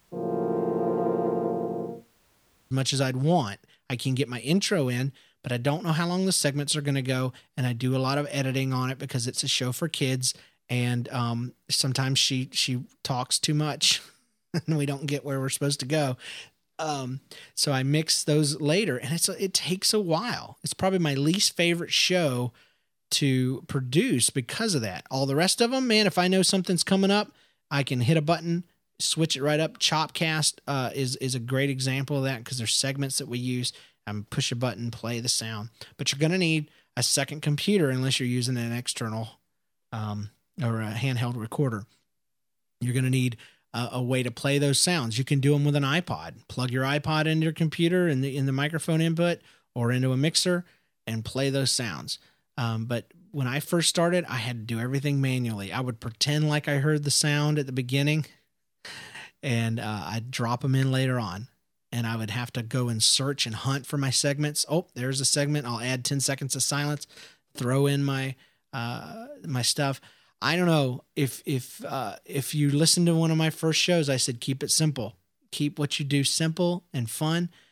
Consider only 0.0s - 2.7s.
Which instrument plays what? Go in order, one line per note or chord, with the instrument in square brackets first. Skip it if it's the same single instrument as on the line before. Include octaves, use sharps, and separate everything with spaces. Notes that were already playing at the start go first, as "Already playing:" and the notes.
[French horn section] A2 C#3 F3 F#3 A#3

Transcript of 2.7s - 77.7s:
much as I'd want. I can get my intro in, but I don't know how long the segments are going to go. And I do a lot of editing on it because it's a show for kids. And um, sometimes she she talks too much. and we don't get where we're supposed to go. Um, so I mix those later, and it's it takes a while. It's probably my least favorite show to produce because of that. All the rest of them, man, if I know something's coming up, I can hit a button, switch it right up. Chopcast uh, is is a great example of that because there's segments that we use. I'm push a button, play the sound, but you're gonna need a second computer unless you're using an external um, or a handheld recorder. You're gonna need a, a, way to play those sounds. You can do them with an iPod. Plug your iPod into your computer in the in the microphone input or into a mixer and play those sounds. Um, but when I first started, I had to do everything manually. I would pretend like I heard the sound at the beginning, and uh, I'd drop them in later on. And I would have to go and search and hunt for my segments. Oh, there's a segment. I'll add ten seconds of silence. Throw in my uh, my stuff I don't know if if uh, if you listen to one of my first shows, I said keep it simple, keep what you do simple and fun,